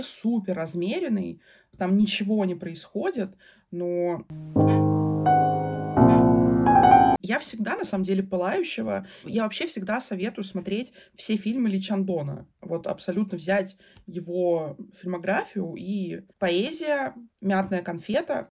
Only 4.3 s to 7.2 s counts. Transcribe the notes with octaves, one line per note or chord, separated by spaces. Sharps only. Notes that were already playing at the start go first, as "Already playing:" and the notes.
Already playing: D#3
G#2 D#3
F#5
C2 A#2 F3
G#5
G5
F#5
G5